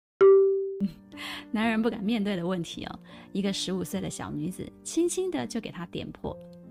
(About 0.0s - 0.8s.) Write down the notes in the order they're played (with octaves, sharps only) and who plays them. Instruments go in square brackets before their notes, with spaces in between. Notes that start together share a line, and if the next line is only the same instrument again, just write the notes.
[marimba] G4